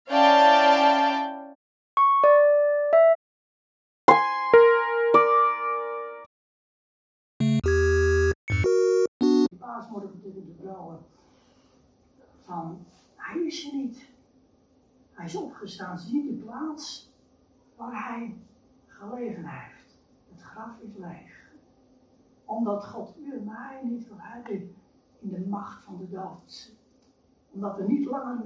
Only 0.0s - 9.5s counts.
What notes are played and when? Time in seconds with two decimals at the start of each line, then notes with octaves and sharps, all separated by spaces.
0.10 C#4 E4 D5 F5 G5 A5
1.97 C#6
2.24 D5
2.93 E5
4.08 G#5 C6
4.54 A#4
5.14 D5
7.40 C#3 A3
7.64 E2 G4 G#6
8.48 F2 G#2 C#7
8.64 F#4 A#4
9.21 B3 D4 F#4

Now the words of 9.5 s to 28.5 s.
paasmorgen tegen de vrouwen: van hij is er niet. Hij is opgestaan. Zie de plaats waar hij gelegen heeft. Het graf is leeg. Omdat God u en mij niet wil hebben in de macht van de dood. Omdat we niet langer